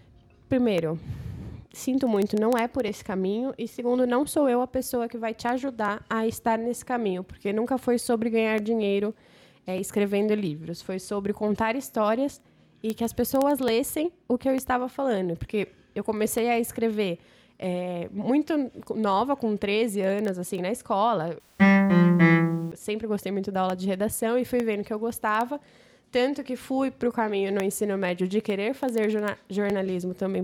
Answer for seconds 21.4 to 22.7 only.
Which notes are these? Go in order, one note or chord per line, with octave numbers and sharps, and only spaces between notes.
G3
F3
E3